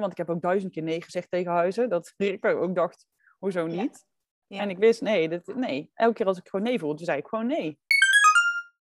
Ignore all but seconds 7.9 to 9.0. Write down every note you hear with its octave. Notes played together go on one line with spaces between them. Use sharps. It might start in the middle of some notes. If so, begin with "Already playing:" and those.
C#7
G6
G#6
D#6
F6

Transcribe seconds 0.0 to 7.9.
Want ik heb ook duizend keer nee gezegd tegen huizen. Dat ik ook dacht, hoezo niet? Ja. En ik wist, nee, dit, nee. Elke keer als ik gewoon nee voelde, zei ik gewoon nee.